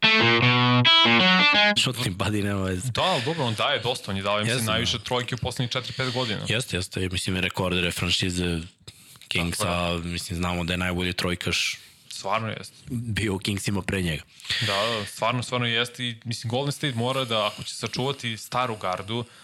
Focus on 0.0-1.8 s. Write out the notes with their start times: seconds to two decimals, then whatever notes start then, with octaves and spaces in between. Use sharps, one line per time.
0.04 A3
0.20 A#2
0.43 B2
0.87 E4
1.06 A#2
1.20 F#3
1.40 D4
1.55 G#3